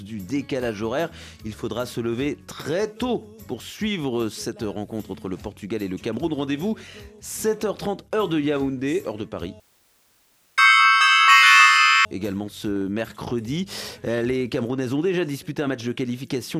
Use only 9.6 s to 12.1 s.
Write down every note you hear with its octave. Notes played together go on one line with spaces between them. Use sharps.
C#6 D#6 E6 G6 C7 C#7
C#6 D#6 E6 G6 G#6 E7
C#6 A#6 C7 D#7 F#7
F#6 A6 C7 D7 E7 G7
D#6 C7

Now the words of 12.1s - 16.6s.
également ce mercredi. Euh, Les Camerounaises ont déjà disputé un match de qualification